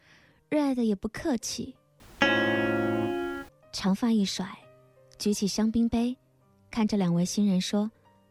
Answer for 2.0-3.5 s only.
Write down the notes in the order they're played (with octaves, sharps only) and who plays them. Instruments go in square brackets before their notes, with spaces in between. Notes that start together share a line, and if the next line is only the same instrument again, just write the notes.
[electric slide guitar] A2 D#4 C5 [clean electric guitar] C#4 [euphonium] F4